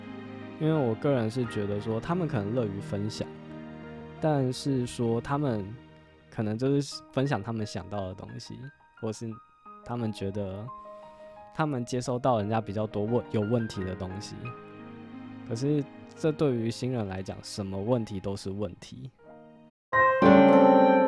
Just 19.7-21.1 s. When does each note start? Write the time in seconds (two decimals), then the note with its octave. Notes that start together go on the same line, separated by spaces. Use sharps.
19.93 C5 A#6
20.22 C#3 F#3 G3 A3 C#4 D4 G5
20.48 C4 A4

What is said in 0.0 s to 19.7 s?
因为我个人是觉得说他们可能乐于分享，但是说他们可能就是分享他们想到的东西，或是他们觉得他们接收到人家比较多问有问题的东西，可是。这对于新人来讲，什么问题都是问题。